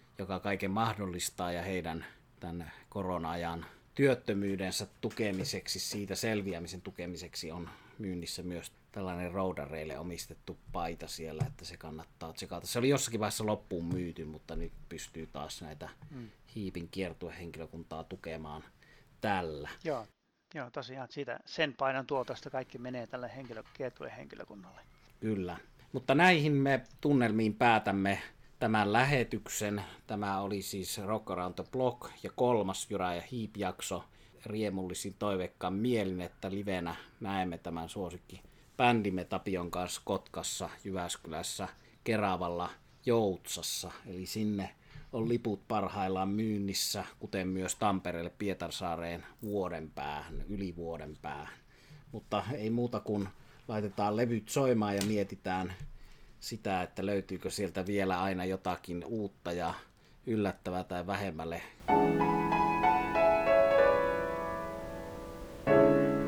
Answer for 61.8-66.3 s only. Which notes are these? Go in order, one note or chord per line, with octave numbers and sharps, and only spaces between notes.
F#2 E3 G#3 D4 F#5 A5
G#5 B5
G#5 B5
F#5 A5
E5 G#5
C#5 E5
C#5
B4 D5
D3 G#3 C#4 E4 C#5 E5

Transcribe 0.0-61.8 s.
joka kaiken mahdollistaa ja heidän tämän korona-ajan työttömyydensä tukemiseksi, siitä selviämisen tukemiseksi on myynnissä myös tällainen roudareille omistettu paita siellä, että se kannattaa tsekata. Se oli jossakin vaiheessa loppuun myyty, mutta nyt pystyy taas näitä mm. hiipin kiertuehenkilökuntaa tukemaan tällä. Joo, joo tosiaan siitä, sen painan tuotosta kaikki menee tälle henkilö, kiertuehenkilökunnalle. Kyllä. Mutta näihin me tunnelmiin päätämme tämän lähetyksen. Tämä oli siis Rock Around the Block ja kolmas Jura ja Hiip-jakso. Riemullisin toivekkaan mielin, että livenä näemme tämän suosikki bändimme Tapion kanssa Kotkassa, Jyväskylässä, Keravalla, Joutsassa. Eli sinne on liput parhaillaan myynnissä, kuten myös Tampereelle Pietarsaareen vuoden päähän, yli vuoden päähän. Mutta ei muuta kuin laitetaan levyt soimaan ja mietitään sitä, että löytyykö sieltä vielä aina jotakin uutta ja yllättävää tai vähemmälle